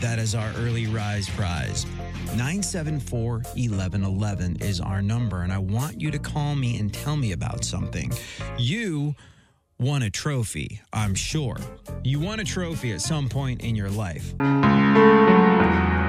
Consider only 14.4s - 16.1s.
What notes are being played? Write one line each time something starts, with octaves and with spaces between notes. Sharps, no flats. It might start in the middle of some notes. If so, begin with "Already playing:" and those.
Already playing: C#3 A5
C#2
A3 B5
F#3
E2